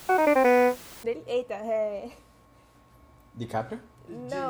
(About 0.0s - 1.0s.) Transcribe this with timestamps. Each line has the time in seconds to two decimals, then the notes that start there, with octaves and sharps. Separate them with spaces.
0.09 F#4
0.18 D#4
0.27 D4
0.36 C4
0.44 B3